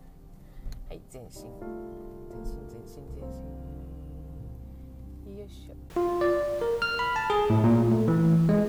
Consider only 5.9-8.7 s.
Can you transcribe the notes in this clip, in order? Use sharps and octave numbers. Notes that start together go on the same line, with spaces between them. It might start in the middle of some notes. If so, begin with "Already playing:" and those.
F4
D5
A#4
F6
B5
A5
G#4
A2
A#2
A3
E3
G#3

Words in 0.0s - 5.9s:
はい前進。前進前進前進。よいしょ。